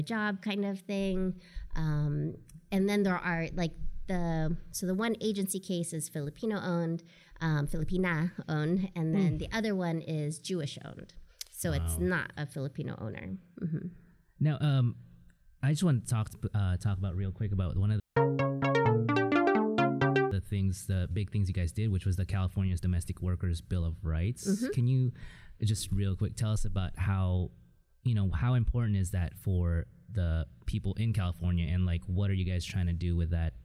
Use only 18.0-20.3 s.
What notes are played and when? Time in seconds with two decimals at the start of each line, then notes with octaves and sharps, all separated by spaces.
18.16 C#3 A#4
18.39 C#3 C#5
18.62 C#3 C#5
18.75 A#4
18.85 A#2 A4
19.09 D4
19.16 G4
19.32 D4 F4
19.47 G4
19.55 A3
19.78 C#3 F4
20.01 C#3 G4
20.16 G4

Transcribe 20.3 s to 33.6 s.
the things, the big things you guys did, which was the California's Domestic Workers Bill of Rights. Mm-hmm. Can you just real quick tell us about how you know how important is that for the people in California, and like what are you guys trying to do with that?